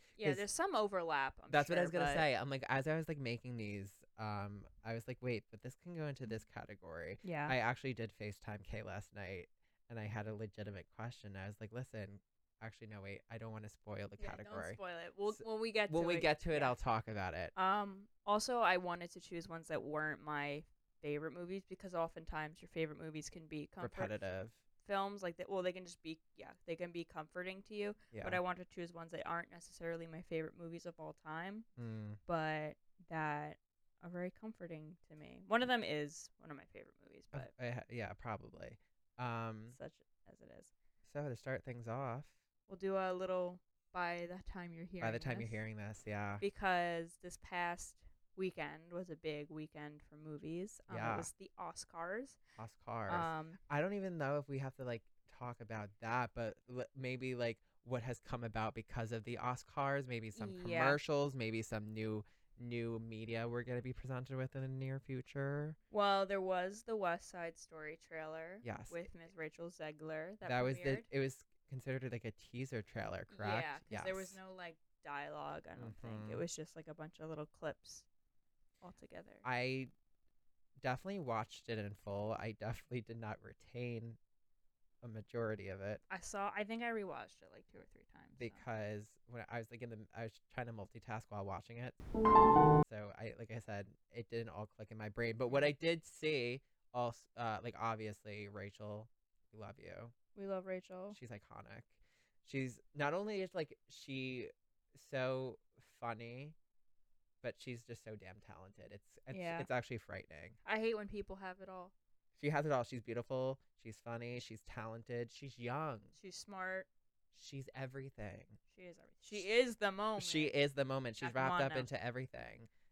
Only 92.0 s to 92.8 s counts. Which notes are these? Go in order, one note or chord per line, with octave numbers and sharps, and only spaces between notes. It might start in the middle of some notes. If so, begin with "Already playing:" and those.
A3
C6
A3 A5
D#3 F#5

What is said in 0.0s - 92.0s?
yeah there's some overlap. I'm That's what I was gonna but- say. I'm like as I was like making these um I was like wait but this can go into this category. Yeah. I actually did FaceTime Kay last night and I had a legitimate question. I was like listen actually no wait I don't want to spoil the Yeah, category. Don't spoil it. We'll, So- when we get when to we it, get to it yeah. I'll talk about it. Um. Also, I wanted to choose ones that weren't my favorite movies because oftentimes your favorite movies can be comfort Repetitive. Films. Like that. Well, they can just be yeah, they can be comforting to you. Yeah. But I want to choose ones that aren't necessarily my favorite movies of all time, Mm. but that are very comforting to me. One of them is one of my favorite movies, Uh, but I yeah, probably. Um, such as it is. so to start things off, We'll do a little by the time you're hearing. by the time this. you're hearing this, yeah, because this past weekend was a big weekend for movies. Um, Yeah. It was the Oscars. Oscars. Um, I don't even know if we have to like talk about that, but l- maybe like what has come about because of the Oscars, maybe some Yeah. commercials, maybe some new new media we're gonna be presented with in the near future. well, there was the West Side Story trailer. Yes. With Ms. Rachel Zegler. That, That, was the it was considered like a teaser trailer, correct? Yeah, because there was no like dialogue. I don't think it Mhm. was just like a bunch of little clips all together. I definitely watched it in full. I definitely did not retain a majority of it I saw. I think I rewatched it like two or three times. so. because when I was like in the I was trying to multitask while watching it,